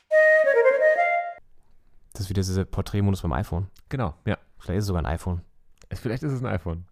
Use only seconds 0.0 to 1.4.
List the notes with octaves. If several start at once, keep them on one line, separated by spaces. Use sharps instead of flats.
D#5
C#5
A#4
C5
C#5
D#5
F5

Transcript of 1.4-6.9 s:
Das ist wieder dieser Porträtmodus beim iPhone. Genau, ja. Vielleicht ist es sogar ein iPhone. Es, vielleicht ist es ein iPhone.